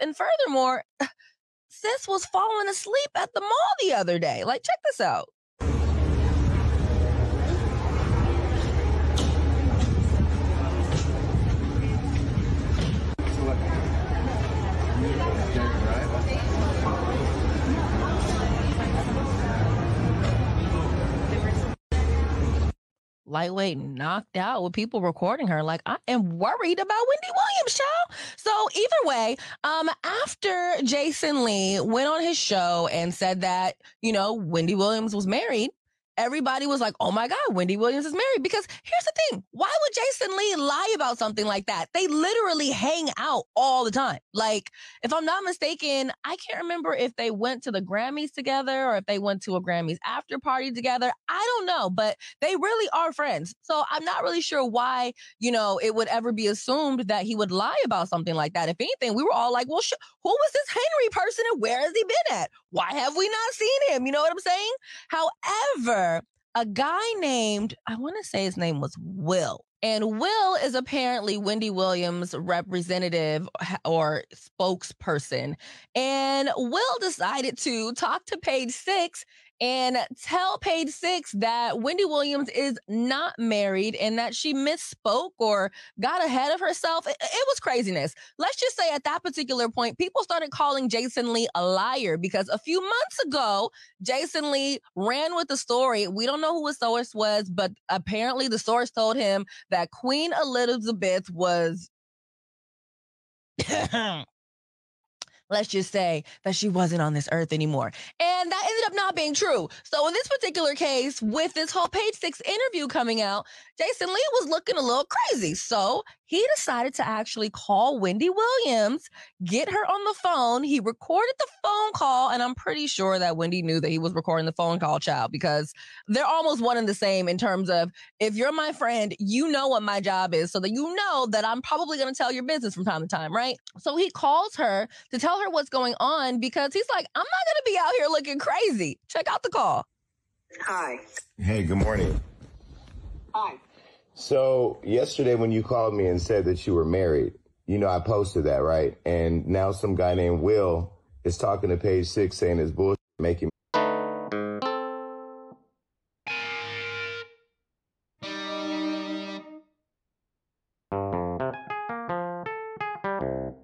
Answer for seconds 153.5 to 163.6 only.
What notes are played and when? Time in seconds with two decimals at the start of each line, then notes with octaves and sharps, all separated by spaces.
153.74 D3 A3 D#4 B4
154.32 G#2
154.62 C4 A4
156.28 A#4 G#5
158.23 G3 D#4
160.92 G2
161.13 F2
161.40 C3
161.54 G#5
161.70 G#4
161.89 A#3
162.09 F3
162.46 A4
162.81 G#4
163.04 G3
163.21 C2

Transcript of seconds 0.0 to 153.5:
And furthermore, sis was falling asleep at the mall the other day. Like, check this out. Lightweight knocked out with people recording her. Like I am worried about Wendy Williams, child. So either way, um, after Jason Lee went on his show and said that, you know, Wendy Williams was married, everybody was like, oh my God, Wendy Williams is married. Because here's the thing. Why would Jason Lee lie about something like that? They literally hang out all the time. Like, if I'm not mistaken, I can't remember if they went to the Grammys together or if they went to a Grammys after party together. I don't know, but they really are friends. So I'm not really sure why, you know, it would ever be assumed that he would lie about something like that. If anything, we were all like, well, sh- who was this Henry person and where has he been at? Why have we not seen him? You know what I'm saying? However, a guy named, I want to say his name was Will. And Will is apparently Wendy Williams' representative or spokesperson. And Will decided to talk to page six and tell page six that Wendy Williams is not married and that she misspoke or got ahead of herself. It, it, was craziness. Let's just say at that particular point, people started calling Jason Lee a liar because a few months ago, Jason Lee ran with the story. We don't know who his source was, but apparently the source told him that Queen Elizabeth was let's just say that she wasn't on this earth anymore. And that ended up not being true. So in this particular case, with this whole page six interview coming out, Jason Lee was looking a little crazy. So he decided to actually call Wendy Williams, get her on the phone. He recorded the phone call, and I'm pretty sure that Wendy knew that he was recording the phone call, child, because they're almost one and the same in terms of if you're my friend, you know what my job is, so that you know that I'm probably going to tell your business from time to time, right? So he calls her to tell her what's going on because he's like, I'm not going to be out here looking crazy. Check out the call. Hi. Hey, good morning. Hi. So yesterday when you called me and said that you were married, you know, I posted that, right? And now some guy named Will is talking to page six saying it's bullshit making